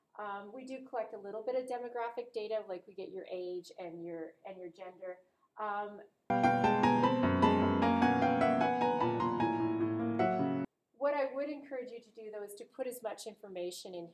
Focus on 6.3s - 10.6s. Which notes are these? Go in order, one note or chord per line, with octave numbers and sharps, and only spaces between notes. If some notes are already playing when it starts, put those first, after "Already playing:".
Already playing: B2 G3 F5 G5
B2 F5 G5
G#3 G5 A5
B2 G#5 A#5
C4 A5 B5
F#2
G#3 A5 B5
F#2
A#3 G#5 A#5
B2 F#5 G#5
B2 F5 G5
A#3 E5 F#5
B3 F#5 G#5
B3 G#5 A#5
A#2 A5 B5
A#2 A#5 C6
A2 G#5 A#5
A2
A2
A#3
F#3 E5 F#5
C#3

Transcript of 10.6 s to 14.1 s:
what I would encourage you to do though is to put as much information in